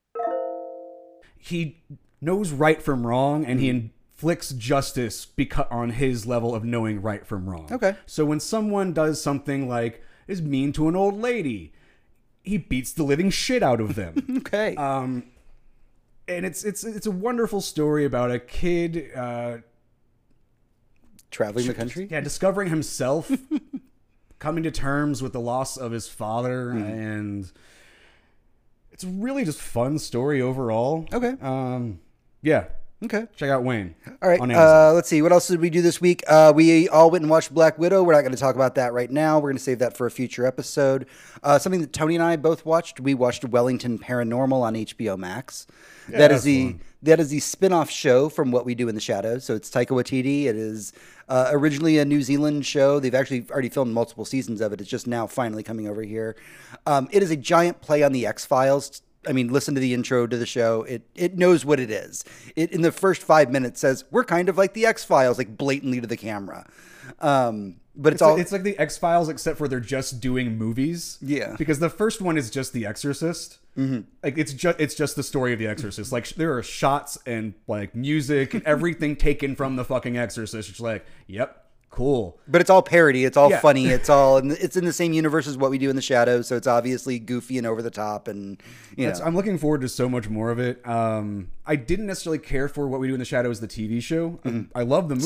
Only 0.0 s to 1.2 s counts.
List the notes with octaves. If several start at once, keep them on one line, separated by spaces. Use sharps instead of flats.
E4 A#4 C5 E5 F5